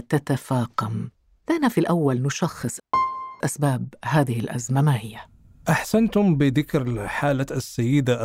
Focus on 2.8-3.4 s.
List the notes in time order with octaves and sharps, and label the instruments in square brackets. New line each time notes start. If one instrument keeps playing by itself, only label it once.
[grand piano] C6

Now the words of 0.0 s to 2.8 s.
تتفاقم. دعنا في الأول نشخص